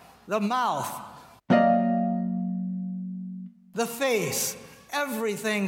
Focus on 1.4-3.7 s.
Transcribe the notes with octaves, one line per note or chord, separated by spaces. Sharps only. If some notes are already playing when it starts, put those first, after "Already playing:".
F#3 A#3 D5 D#5 F5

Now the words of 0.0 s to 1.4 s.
the mouth,